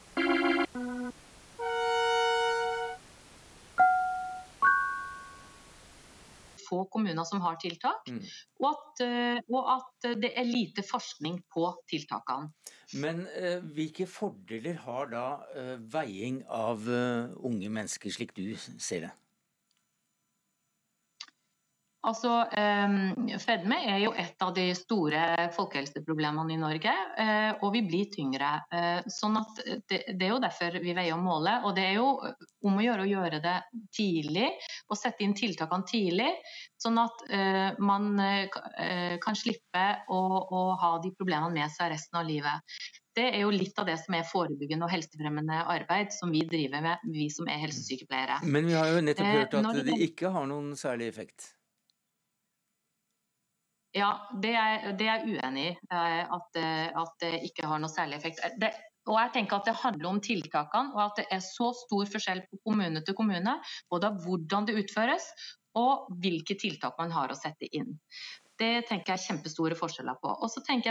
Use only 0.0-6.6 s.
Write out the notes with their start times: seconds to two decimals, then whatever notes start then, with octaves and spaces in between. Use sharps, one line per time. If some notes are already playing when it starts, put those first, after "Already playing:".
0.17 C#4 E4 F4 F5 G5
0.75 B3
1.61 A#4 F#5
3.78 F#5 F6
4.62 C#6 F#6 G6